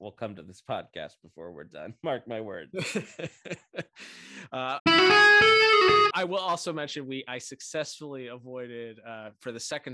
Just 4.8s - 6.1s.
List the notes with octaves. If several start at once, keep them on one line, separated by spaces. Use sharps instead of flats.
E4
F#4
G#4
A4
G#4
F#4
G#4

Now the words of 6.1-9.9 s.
I will also mention we I successfully avoided uh, for the second